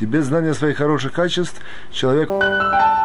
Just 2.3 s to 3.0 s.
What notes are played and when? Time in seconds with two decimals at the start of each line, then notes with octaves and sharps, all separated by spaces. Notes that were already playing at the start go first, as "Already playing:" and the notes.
Already playing: G3
2.41 F#6
2.60 E6
2.73 G5
2.79 A5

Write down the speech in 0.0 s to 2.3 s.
Без знания своих хороших качеств человек,